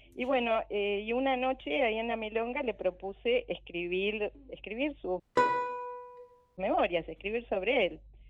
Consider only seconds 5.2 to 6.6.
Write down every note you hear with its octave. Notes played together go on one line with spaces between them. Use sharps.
B4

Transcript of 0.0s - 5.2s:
Y bueno, eh, y una noche ahí en la Milonga le propuse escribir, escribir sus